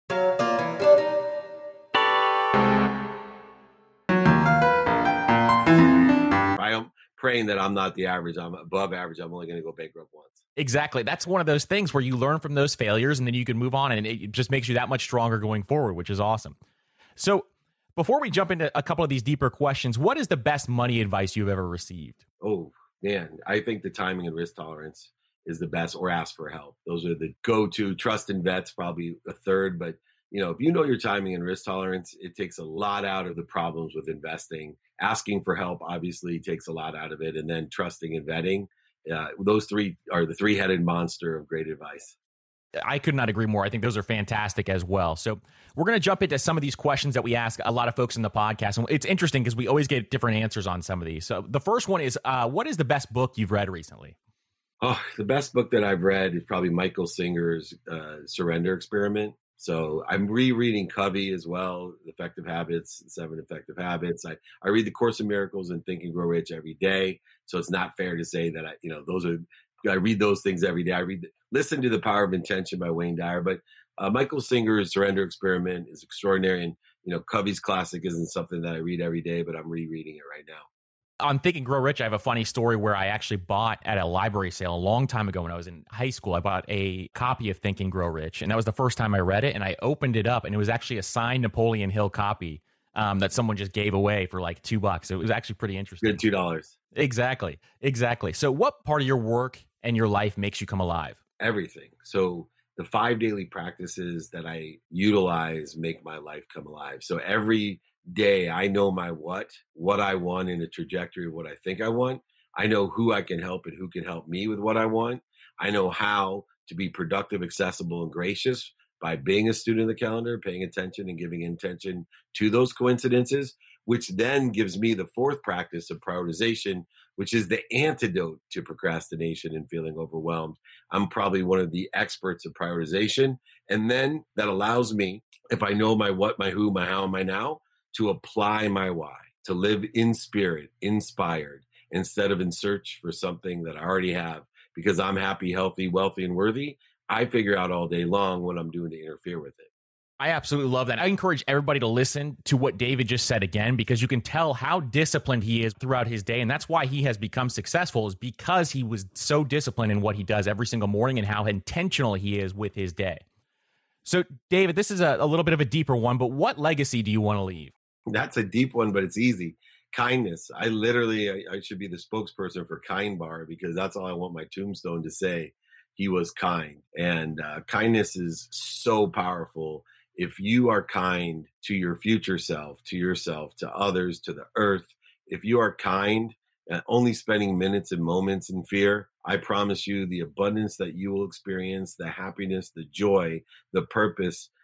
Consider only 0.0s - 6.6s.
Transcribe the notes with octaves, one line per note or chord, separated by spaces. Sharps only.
F#3 F5
A#3 F4 D5
E3
G3 D4 D5
D#4
G4 A4 B4 D5 C#6
C2 C3 G#3
F#3
D#2
F5
B4
A#1
G5
A#2
C6
E3
F2
D4
G2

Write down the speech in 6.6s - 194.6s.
I am praying that I'm not the average. I'm above average. I'm only going to go bankrupt once. Exactly. That's one of those things where you learn from those failures and then you can move on and it just makes you that much stronger going forward, which is awesome. So, before we jump into a couple of these deeper questions, what is the best money advice you've ever received? Oh, man, I think the timing and risk tolerance is the best or ask for help. Those are the go-to trust and vets probably a third, but you know, if you know your timing and risk tolerance, it takes a lot out of the problems with investing. Asking for help obviously takes a lot out of it, and then trusting and vetting. Uh, those three are the three-headed monster of great advice. I could not agree more. I think those are fantastic as well. So we're going to jump into some of these questions that we ask a lot of folks in the podcast, and it's interesting because we always get different answers on some of these. So the first one is, uh, what is the best book you've read recently? Oh, the best book that I've read is probably Michael Singer's uh, Surrender Experiment. So I'm rereading Covey as well, Effective Habits, Seven Effective Habits. I, I read the Course in Miracles and Think and Grow Rich every day. So it's not fair to say that I, you know, those are, I read those things every day. I read, listen to The Power of Intention by Wayne Dyer, but uh, Michael Singer's Surrender Experiment is extraordinary. And, you know, Covey's classic isn't something that I read every day, but I'm rereading it right now on Think and Grow Rich, I have a funny story where I actually bought at a library sale a long time ago when I was in high school. I bought a copy of Think and Grow Rich, and that was the first time I read it. And I opened it up, and it was actually a signed Napoleon Hill copy um, that someone just gave away for like two bucks. It was actually pretty interesting. Good two dollars. Exactly, exactly. So, what part of your work and your life makes you come alive? Everything. So, the five daily practices that I utilize make my life come alive. So every day I know my what, what I want in a trajectory of what I think I want. I know who I can help and who can help me with what I want. I know how to be productive, accessible, and gracious by being a student of the calendar, paying attention and giving intention to those coincidences, which then gives me the fourth practice of prioritization, which is the antidote to procrastination and feeling overwhelmed. I'm probably one of the experts of prioritization. And then that allows me, if I know my what, my who, my how, my now, to apply my why, to live in spirit, inspired, instead of in search for something that I already have. Because I'm happy, healthy, wealthy, and worthy, I figure out all day long what I'm doing to interfere with it. I absolutely love that. I encourage everybody to listen to what David just said again because you can tell how disciplined he is throughout his day. And that's why he has become successful, is because he was so disciplined in what he does every single morning and how intentional he is with his day. So, David, this is a, a little bit of a deeper one, but what legacy do you want to leave? That's a deep one, but it's easy. Kindness. I literally, I, I should be the spokesperson for Kind Bar because that's all I want my tombstone to say. He was kind, and uh, kindness is so powerful if you are kind to your future self, to yourself, to others, to the earth, if you are kind, uh, only spending minutes and moments in fear, I promise you the abundance that you will experience, the happiness, the joy, the purpose,